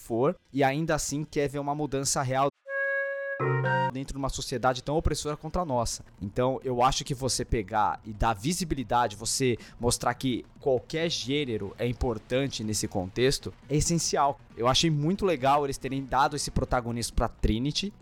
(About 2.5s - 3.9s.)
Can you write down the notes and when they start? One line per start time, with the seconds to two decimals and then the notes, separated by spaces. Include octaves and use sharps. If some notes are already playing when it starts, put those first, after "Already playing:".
2.67 C#5
3.40 C3 C#4 F#4 A4 A#4
3.64 F#3 C5 A#5 G6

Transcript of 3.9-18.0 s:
dentro de uma sociedade tão opressora contra a nossa. Então, eu acho que você pegar e dar visibilidade, você mostrar que qualquer gênero é importante nesse contexto, é essencial. Eu achei muito legal eles terem dado esse protagonismo pra Trinity.